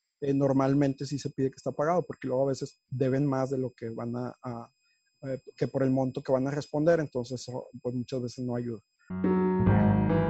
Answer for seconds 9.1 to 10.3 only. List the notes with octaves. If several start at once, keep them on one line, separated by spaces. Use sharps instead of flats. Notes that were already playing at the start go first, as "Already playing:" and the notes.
Already playing: F#2
F#3
A2
G#1 G#2
E3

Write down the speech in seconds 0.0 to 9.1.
normalmente sí se pide que está pagado, porque luego a veces deben más de lo que van a, que por el monto que van a responder, entonces eso pues muchas veces no ayuda.